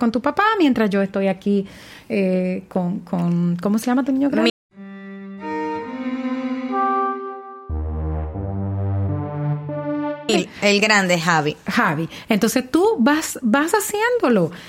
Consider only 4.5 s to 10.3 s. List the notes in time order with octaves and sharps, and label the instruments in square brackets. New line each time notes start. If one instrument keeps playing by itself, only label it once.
[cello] G3
D#4 A#4
B3 C4
[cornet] G4
[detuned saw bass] D#2
G2
D3
D4